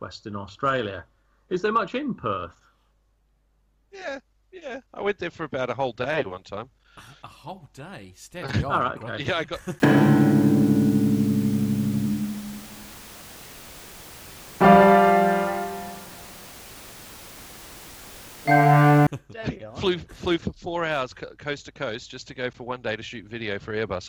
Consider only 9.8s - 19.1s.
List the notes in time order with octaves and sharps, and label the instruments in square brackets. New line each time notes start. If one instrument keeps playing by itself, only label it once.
[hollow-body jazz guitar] C#2 A2 D3
[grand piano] F3 G3 F4 G4 D5 F5
[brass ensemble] D3 [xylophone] F5 F#5 G6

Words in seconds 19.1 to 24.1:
Steady on. flew flew for four hours co- coast to coast just to go for one day to shoot video for Airbus.